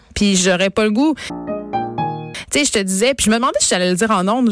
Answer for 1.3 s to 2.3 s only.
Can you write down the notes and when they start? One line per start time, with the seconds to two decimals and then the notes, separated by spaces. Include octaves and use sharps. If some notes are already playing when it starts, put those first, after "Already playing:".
Already playing: A#1
1.47 G#3 D#5
1.73 A#2 G5
1.98 D#3 G#5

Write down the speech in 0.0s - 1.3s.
Puis j'aurais pas le goût.